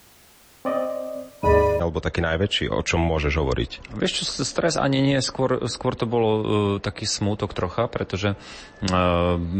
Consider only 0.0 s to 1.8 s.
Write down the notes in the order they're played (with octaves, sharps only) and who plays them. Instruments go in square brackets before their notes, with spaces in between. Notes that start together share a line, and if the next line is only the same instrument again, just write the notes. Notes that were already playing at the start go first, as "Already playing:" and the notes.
[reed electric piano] C4 D5 D#5
[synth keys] D#2 D#7 [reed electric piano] G#2 G#3 [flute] D5 [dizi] B5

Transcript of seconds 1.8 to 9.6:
alebo taký najväčší? O čom môžeš hovoriť? Vieš čo, stres ani nie, skôr, skôr to bolo uh, taký smútok trocha, pretože uh,